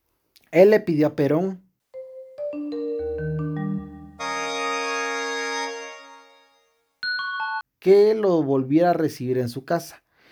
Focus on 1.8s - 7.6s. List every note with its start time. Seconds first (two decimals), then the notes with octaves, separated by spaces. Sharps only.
1.94 C5
2.38 D5
2.53 D4
2.72 A#4
2.99 D#2
3.18 D#3
3.39 D4
3.57 G3
4.20 C#4 A#4 D#5 F5 C#6 D#6
7.03 F#6
7.19 C#6
7.40 A5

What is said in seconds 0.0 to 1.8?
Él le pidió a Perón